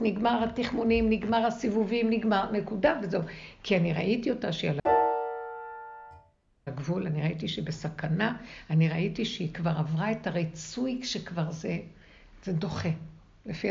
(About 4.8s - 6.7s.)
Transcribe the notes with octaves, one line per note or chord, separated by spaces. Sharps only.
A#4 D5 E5 F#5 A5